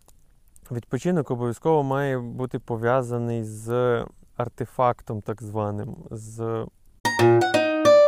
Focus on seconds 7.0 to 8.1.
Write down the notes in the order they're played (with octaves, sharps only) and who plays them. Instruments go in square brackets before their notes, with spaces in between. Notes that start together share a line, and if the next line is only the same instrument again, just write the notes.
[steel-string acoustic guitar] A#5
A#2
F#5
D#4
D5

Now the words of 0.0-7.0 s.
Відпочинок обов'язково має бути пов'язаний з артефактом, так званим, з